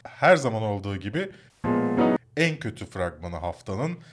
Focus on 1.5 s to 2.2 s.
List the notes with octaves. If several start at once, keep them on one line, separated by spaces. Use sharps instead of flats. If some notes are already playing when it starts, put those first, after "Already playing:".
A#2 F3 G#3 B3
C#3 F#3 B3 D#4 E4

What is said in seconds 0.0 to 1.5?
Her zaman olduğu gibi